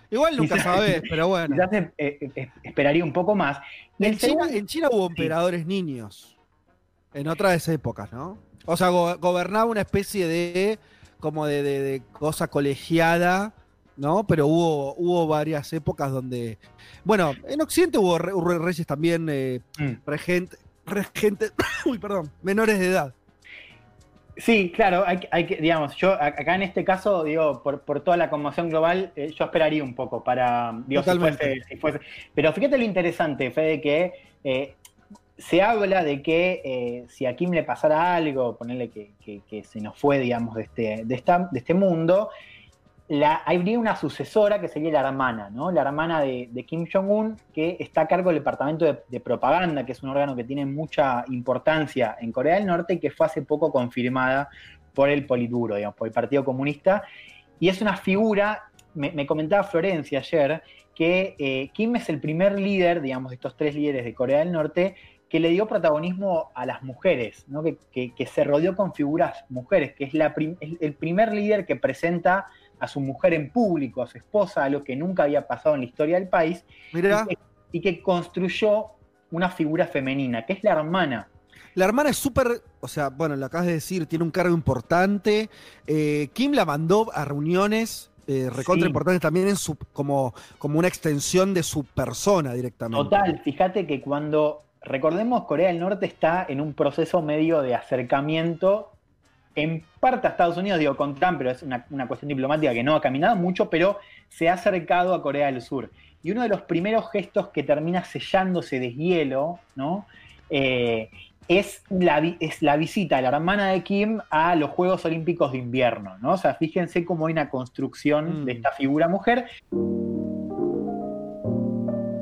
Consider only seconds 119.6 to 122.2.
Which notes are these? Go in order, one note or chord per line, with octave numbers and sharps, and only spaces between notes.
G2 D#3 A#3 F4
D#4
G4
D3 G#3 C4 F4
A#4
F5
D#5
A#2 G3 C4 C5
D5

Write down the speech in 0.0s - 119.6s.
Igual nunca quizás- sabés, pero bueno. Quizás eh, eh, eh, esperaría un poco más. En China, en China hubo emperadores niños. En otras épocas, ¿no? O sea, go- gobernaba una especie de. Como de, de- de cosa colegiada, ¿no? Pero hubo, hubo varias épocas donde. Bueno, en Occidente hubo, re- hubo reyes también eh, regente- regentes. uy, perdón, menores de edad. Sí, claro, hay, que- hay digamos, yo acá en este caso, digo, por, por toda la conmoción global, eh, yo esperaría un poco para, digo, si Totalmente. fuese, si fuese- Pero fíjate lo interesante, Fede, que eh, se habla de que eh, si a Kim le pasara algo, ponerle que, se nos fue, digamos, de este, de esta, de este mundo, la, habría una sucesora que sería la hermana, ¿no? La hermana de, Kim Jong-un, que está a cargo del departamento de, propaganda, que es un órgano que tiene mucha importancia en Corea del Norte y que fue hace poco confirmada por el Politburo, digamos, por el Partido Comunista. Y es una figura, me, me comentaba Florencia ayer, que eh, Kim es el primer líder, digamos, de estos tres líderes de Corea del Norte, que le dio protagonismo a las mujeres, ¿no? que, que- que se rodeó con figuras mujeres, que es, la prim- es el primer líder que presenta a su mujer en público, a su esposa, algo que nunca había pasado en la historia del país. Y, que, y que construyó una figura femenina, que es la hermana. La hermana es súper, o sea, bueno, lo acabas de decir, tiene un cargo importante. Eh, Kim la mandó a reuniones eh, recontra Sí. importantes también en su, como, como una extensión de su persona directamente. Total, fíjate que cuando, recordemos, Corea del Norte está en un proceso medio de acercamiento, en parte a Estados Unidos, digo con Trump, pero es una, una cuestión diplomática que no ha caminado mucho, pero se ha acercado a Corea del Sur. Y uno de los primeros gestos que termina sellándose de hielo, ¿no? Eh, es, la, es la visita de la hermana de Kim a los Juegos Olímpicos de Invierno, ¿no? O sea, fíjense cómo hay una construcción de esta figura mujer